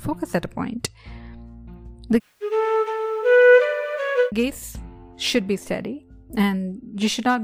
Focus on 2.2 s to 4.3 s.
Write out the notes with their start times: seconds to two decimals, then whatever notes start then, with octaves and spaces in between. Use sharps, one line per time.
2.41 G#4
2.50 A4
2.86 A4
3.23 B4
3.60 D5
3.97 C#5
4.16 B4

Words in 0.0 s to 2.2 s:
focus at a point. The